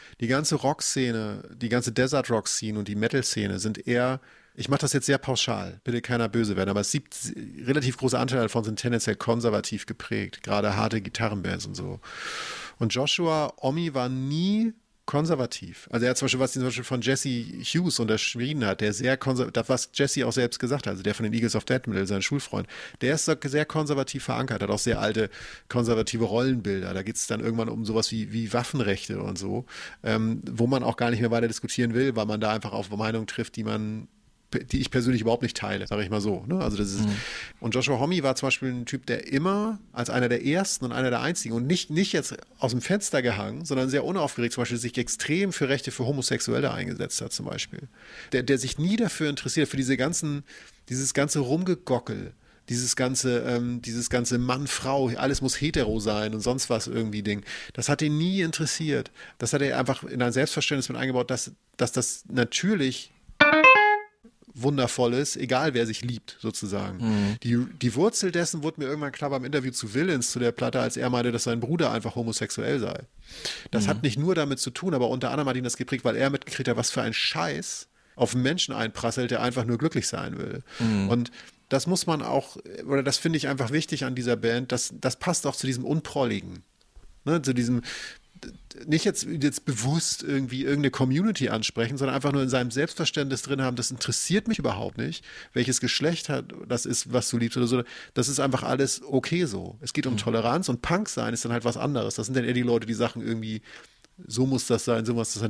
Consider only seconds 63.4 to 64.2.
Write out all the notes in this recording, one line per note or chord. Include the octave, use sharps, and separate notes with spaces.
D4
D#4
C5
G#4